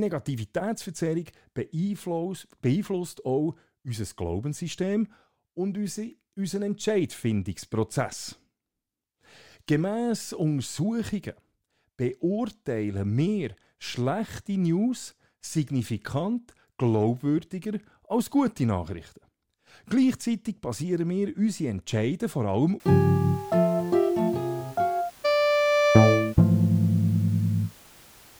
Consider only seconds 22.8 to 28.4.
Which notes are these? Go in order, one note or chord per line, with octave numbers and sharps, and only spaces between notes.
G2 C#3 F3 G4 G#5
F3 F4 A4 E5
F4 G4 D#5 E5
F3 A3
C3 G#4
F#4 G#4 F5
D5
A2
G#2 E3 F3 A3